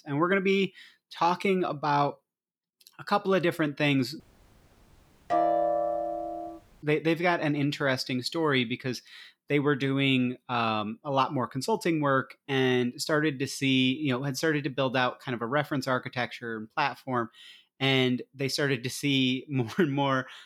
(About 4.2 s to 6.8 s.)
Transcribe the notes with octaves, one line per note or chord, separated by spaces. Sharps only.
E3 E4 D5 D#5 F5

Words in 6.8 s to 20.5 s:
They, have got an interesting story because they were doing um, a lot more consulting work and started to see, you know, had started to build out kind of a reference architecture and platform. And they started to see more and more